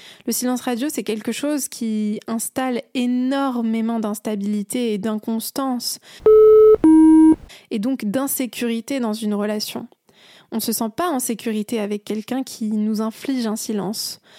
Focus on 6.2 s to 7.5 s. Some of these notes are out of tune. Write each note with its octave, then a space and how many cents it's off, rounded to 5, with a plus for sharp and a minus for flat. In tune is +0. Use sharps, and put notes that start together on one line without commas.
A4 -30
D#4 +30